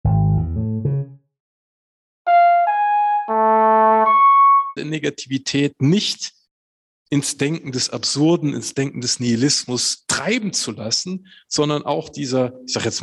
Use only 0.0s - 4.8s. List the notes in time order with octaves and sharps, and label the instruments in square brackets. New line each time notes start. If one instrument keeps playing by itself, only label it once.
[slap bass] G#1
E2
A2
C#3
[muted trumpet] F5
G#5
A3
C#6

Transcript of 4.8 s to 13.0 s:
der Negativität nicht ins Denken des Absurden, ins Denken des Nihilismus treiben zu lassen, sondern auch dieser, ich sage jetzt